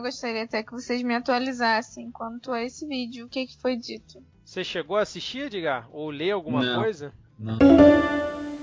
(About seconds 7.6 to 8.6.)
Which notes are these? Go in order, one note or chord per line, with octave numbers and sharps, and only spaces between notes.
C#4
E4
D4